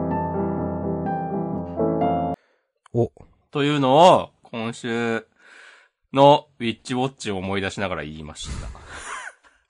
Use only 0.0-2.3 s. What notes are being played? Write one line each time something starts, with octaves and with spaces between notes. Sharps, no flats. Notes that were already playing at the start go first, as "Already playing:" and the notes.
Already playing: F2 E3 G3
F2 A5
E3 G3
F2
E3 G3
F2 G5
E3 G3
F2
E3 A3 C#4 E4
F2 F5